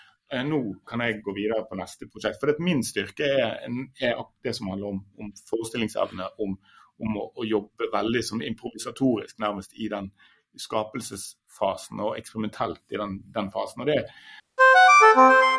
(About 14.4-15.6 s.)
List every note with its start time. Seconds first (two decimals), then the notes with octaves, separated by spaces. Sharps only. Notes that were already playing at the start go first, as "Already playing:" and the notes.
14.59 C5
14.75 F#5
14.88 D6
15.02 A4
15.16 C4
15.29 C5
15.41 C6